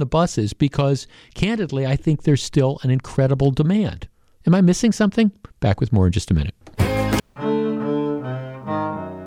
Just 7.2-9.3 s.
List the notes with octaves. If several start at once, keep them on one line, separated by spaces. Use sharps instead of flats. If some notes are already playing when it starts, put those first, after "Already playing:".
D3 A3
D3
C3
G#2 D#3
F#2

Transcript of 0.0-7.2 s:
buses because, candidly, I think there's still an incredible demand. Am I missing something? Back with more in just a minute.